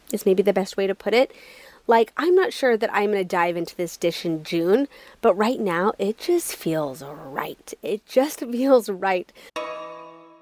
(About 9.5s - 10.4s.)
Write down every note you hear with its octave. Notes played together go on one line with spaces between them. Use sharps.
E3 D#5 C#6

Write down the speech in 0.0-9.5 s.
is maybe the best way to put it. Like, I'm not sure that I'm going to dive into this dish in June, but right now it just feels right. It just feels right